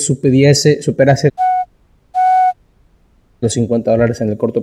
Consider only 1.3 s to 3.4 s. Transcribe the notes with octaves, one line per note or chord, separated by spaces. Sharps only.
F#5
F#5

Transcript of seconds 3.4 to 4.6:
los 50 dólares en el corto